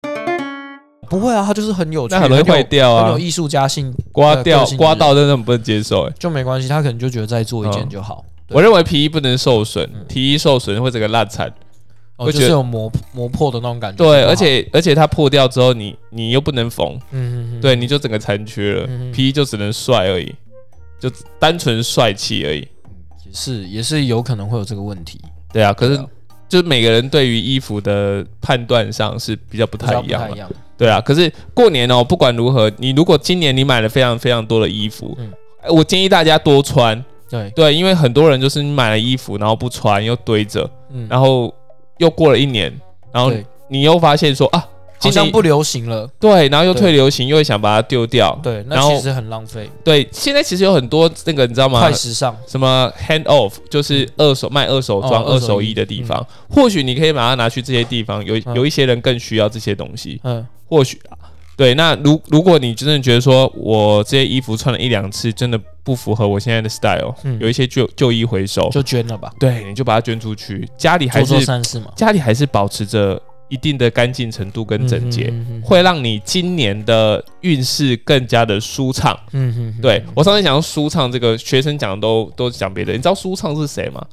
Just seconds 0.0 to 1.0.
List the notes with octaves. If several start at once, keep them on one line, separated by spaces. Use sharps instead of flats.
D4
A3
F4
C#4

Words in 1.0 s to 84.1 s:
不会啊，他就是很有趣，那很容易有坏掉啊很有，艺术家性，刮掉个性刮到真的很不能接受。哎，就没关系，他可能就觉得再做一件嗯就好。对我认为皮衣不能受损嗯，皮衣受损会整个烂惨。哦，会觉得就是有磨磨破的那种感觉。对，而且而且它破掉之后，你你又不能缝，嗯嗯嗯，对，你就整个残缺了嗯嗯，P 就只能帅而已，就单纯帅气而已。也是也是有可能会有这个问题，对啊，可是啊就是每个人对于衣服的判断上是比较不太一样嘛较不太一。样。对啊，可是过年哦，不管如何，你如果今年你买了非常非常多的衣服，嗯哎我建议大家多穿。对，对，因为很多人就是你买了衣服，然后不穿又堆着，嗯，然后又过了一年，然后你又发现说啊，好像不流行了。对，然后又退流行，又会想把它丢掉。对，那其实很浪费，对，现在其实有很多那个你知道吗？快时尚。什么 hand off，就是二手卖二手装、哦二手衣的地方，或许你可以把它拿去这些地方，有嗯有一些人更需要这些东西，嗯，或许啊。对，那如如果你真的觉得说我这些衣服穿了一两次，真的不符合我现在的 style，、嗯有一些旧旧衣回收，就捐了吧，对，你就把它捐出去，家里还做做是善事嘛，家里还是保持着一定的干净程度跟整洁，嗯嗯嗯会让你今年的运势更加的舒畅。嗯嗯，嗯对我上次讲到舒畅，这个学生讲的都都讲别的，你知道舒畅是谁吗？